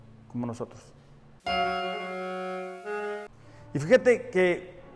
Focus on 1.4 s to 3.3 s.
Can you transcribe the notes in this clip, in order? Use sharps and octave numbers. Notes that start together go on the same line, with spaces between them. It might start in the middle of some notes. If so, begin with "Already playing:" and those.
F#3 F5
F#3
F#3
G#3
F#3
G#3
G#3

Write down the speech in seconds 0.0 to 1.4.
como nosotros.